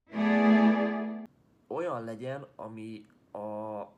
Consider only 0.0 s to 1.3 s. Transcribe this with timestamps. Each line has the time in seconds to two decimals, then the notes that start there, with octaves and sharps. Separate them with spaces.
0.11 A3 B3 E4 G#4 D5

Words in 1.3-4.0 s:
olyan legyen, ami a,